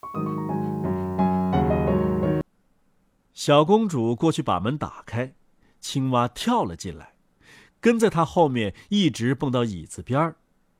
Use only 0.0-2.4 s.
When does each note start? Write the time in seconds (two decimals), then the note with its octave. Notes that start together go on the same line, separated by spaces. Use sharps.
0.03 C#6
0.14 G#2 D#3 F#3 D#6
0.26 C#6
0.38 A#5
0.49 G#2 D#3 F#3 G#5
0.84 F#2 F#3
1.18 F#2 F#3 G#5
1.53 D#2 C#3 F#3 F#5
1.70 D#5
1.87 G#2 D#3 F#3 C#5
2.23 D#3 F#3 C#5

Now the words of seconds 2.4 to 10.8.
小公主过去把门打开，青蛙跳了进来，跟在她后面一直蹦到椅子边儿。